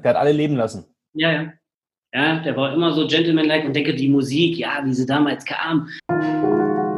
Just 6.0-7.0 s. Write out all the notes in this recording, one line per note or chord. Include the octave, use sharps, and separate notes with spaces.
D#3 F4
G#3 F#4
F4
F#4
F#4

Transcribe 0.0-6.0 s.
Der hat alle leben lassen. Ja, ja. Ja, der war immer so gentlemanlike und denke, die Musik, ja, wie sie damals kam